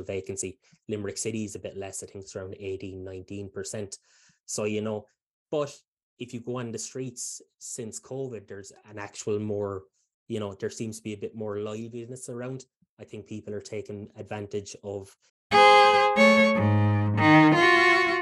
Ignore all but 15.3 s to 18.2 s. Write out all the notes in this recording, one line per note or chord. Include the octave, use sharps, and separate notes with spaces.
G#4 C5
A3 C#5
G#2
D#3
F4 F#4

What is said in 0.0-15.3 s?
vacancy. Limerick City is a bit less, I think it's around 18, 19%. So, you know, but if you go on the streets since COVID, there's an actual more you know, there seems to be a bit more liveliness around. I think people are taking advantage of